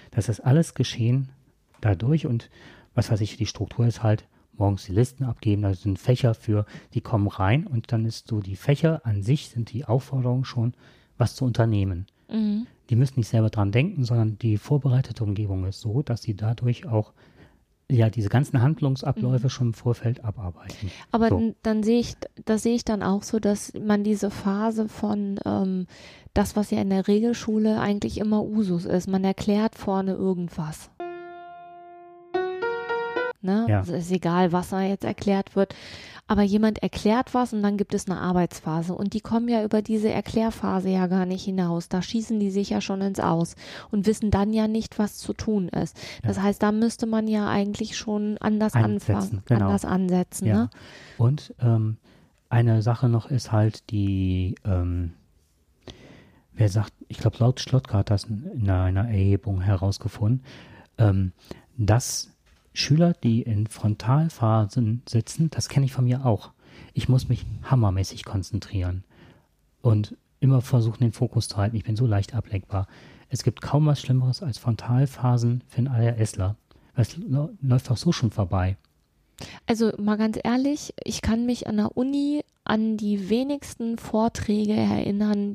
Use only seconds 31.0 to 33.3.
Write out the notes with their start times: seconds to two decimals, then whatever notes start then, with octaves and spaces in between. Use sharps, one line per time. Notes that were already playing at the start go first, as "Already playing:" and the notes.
Already playing: F4
32.34 F#4
32.62 A#4
32.89 A#4
33.16 B4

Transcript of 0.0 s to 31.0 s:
Das ist alles geschehen dadurch und was weiß ich, die Struktur ist halt, morgens die Listen abgeben, da sind Fächer für, die kommen rein und dann ist so, die Fächer an sich sind die Aufforderung schon, was zu unternehmen. Mhm. Die müssen nicht selber dran denken, sondern die vorbereitete Umgebung ist so, dass sie dadurch auch ja diese ganzen Handlungsabläufe schon im Vorfeld abarbeiten. Aber So. dann sehe ich, das sehe ich dann auch so, dass man diese Phase von ähm, das, was ja in der Regelschule eigentlich immer Usus ist, man erklärt vorne irgendwas.